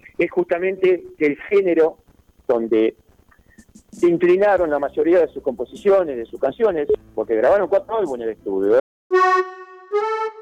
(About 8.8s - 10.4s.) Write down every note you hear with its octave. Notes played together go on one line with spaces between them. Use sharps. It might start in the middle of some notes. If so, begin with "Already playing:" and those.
F#4
G#4
A4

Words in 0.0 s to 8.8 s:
es justamente que el género donde inclinaron la mayoría de sus composiciones, de sus canciones, porque grabaron cuatro álbumes de estudio.